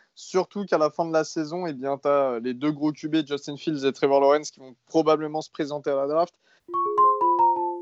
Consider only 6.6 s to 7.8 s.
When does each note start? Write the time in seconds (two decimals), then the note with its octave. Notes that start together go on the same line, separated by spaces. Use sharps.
6.68 F4
6.74 C#6
6.86 G#4
6.98 C6
7.04 C5
7.21 F4 B5
7.39 C5 A#5
7.56 F4 A5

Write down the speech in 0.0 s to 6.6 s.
Surtout qu'à la fin de la saison, eh tu as les deux gros QB, Justin Fields et Trevor Lawrence, qui vont probablement se présenter à la draft.